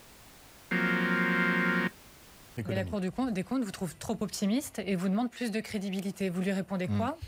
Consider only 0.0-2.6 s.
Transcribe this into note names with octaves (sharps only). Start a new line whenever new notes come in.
F3 F#3 A#3 C4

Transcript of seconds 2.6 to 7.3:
économie. Mais la Cour des comptes vous trouve trop optimiste et vous demande plus de crédibilité. Vous lui répondez quoi hmm.